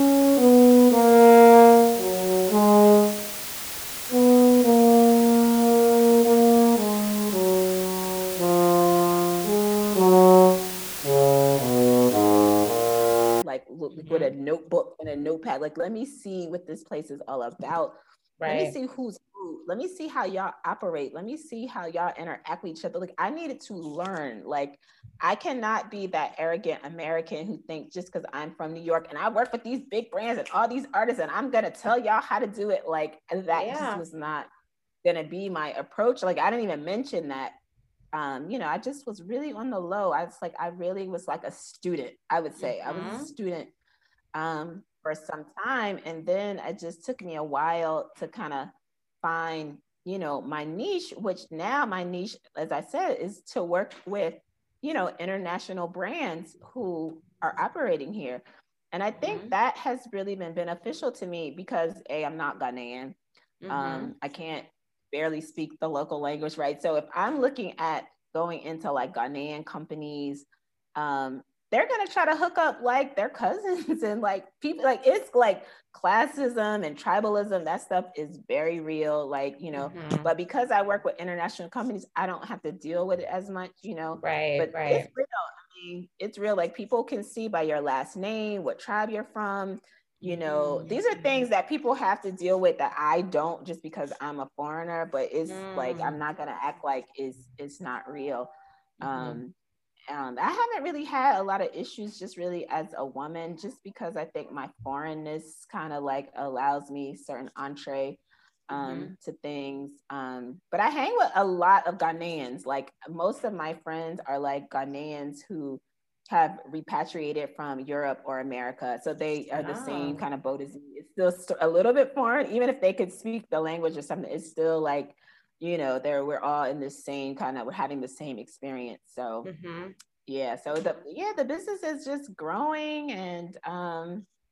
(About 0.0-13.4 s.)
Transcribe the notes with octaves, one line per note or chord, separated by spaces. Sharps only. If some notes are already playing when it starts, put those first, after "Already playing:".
Already playing: C#4
B3
A#3
F#3
G#3
B3
A#3
A#3
G#3
F#3
F3
G#3
F#3
C#3
B2
G#2
A#2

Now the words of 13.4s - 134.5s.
Like mm-hmm. with a notebook and a notepad. Like let me see what this place is all about. Right. Let me see who's who. Let me see how y'all operate. Let me see how y'all interact with each other. Like I needed to learn. Like I cannot be that arrogant American who thinks just because I'm from New York and I work with these big brands and all these artists and I'm gonna tell y'all how to do it. Like that yeah. just was not gonna be my approach. Like I didn't even mention that. Um, you know, I just was really on the low. I was like, I really was like a student, I would say. Mm-hmm. I was a mm-hmm. student um, for some time. And then it just took me a while to kind of find, you know, my niche, which now my niche, as I said, is to work with you know, international brands who are operating here. And I think mm-hmm. that has really been beneficial to me because A, I'm not Ghanaian. Mm-hmm. Um, I can't barely speak the local language, right? So if I'm looking at going into like Ghanaian companies, um, they're gonna try to hook up like their cousins and like people like it's like classism and tribalism that stuff is very real like you know. Mm-hmm. but because i work with international companies i don't have to deal with it as much you know. Right but right. it's real. I mean it's real. Like people can see by your last name what tribe you're from you know mm-hmm. these are things that people have to deal with that i don't just because i'm a foreigner but it's mm. like i'm not gonna act like it's it's not real mm-hmm. um um, I haven't really had a lot of issues just really as a woman, just because I think my foreignness kind of like allows me certain entree um, mm-hmm. to things. Um, but I hang with a lot of Ghanaians. Like most of my friends are like Ghanaians who have repatriated from Europe or America. So they are the same kind of boat as me. It's still a little bit foreign, even if they could speak the language or something, it's still like you know, there we're all in the same kind of we're having the same experience. So mm-hmm. yeah, so the yeah, the business is just growing and um